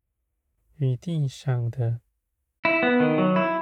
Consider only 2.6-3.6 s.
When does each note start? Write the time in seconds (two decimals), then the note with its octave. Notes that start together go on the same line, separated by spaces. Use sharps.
2.65 E4
2.83 B3
3.00 D#3
3.18 F#3
3.36 E4